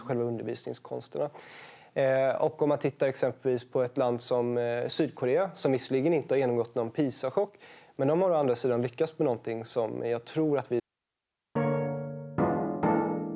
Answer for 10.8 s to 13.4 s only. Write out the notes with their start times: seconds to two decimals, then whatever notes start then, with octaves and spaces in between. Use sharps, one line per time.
11.55 D3 A#3 A#4 C#5
12.38 E3 F#3 G#3 B3 D4 F4
12.83 E3 G#3 A#3 D4 A4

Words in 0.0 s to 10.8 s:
själva undervisningskonsterna. Eh, och om man tittar exempelvis på ett land som eh, Sydkorea som visserligen inte har genomgått någon PISA-chock men de har å andra sidan lyckats med någonting som jag tror att vi i